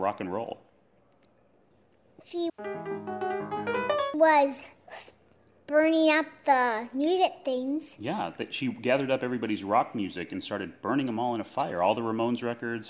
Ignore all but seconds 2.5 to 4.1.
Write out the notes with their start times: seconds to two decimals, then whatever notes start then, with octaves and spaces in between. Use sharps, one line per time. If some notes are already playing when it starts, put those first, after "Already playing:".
2.58 G#3
2.64 G4
2.74 E3
2.86 G4
2.91 G#2
3.07 G#3 F#4
3.21 G#3 F#4
3.30 G4
3.40 G#1
3.51 G#4
3.57 G#2
3.67 A#4
3.73 C2 B4
3.90 D5
3.99 C#5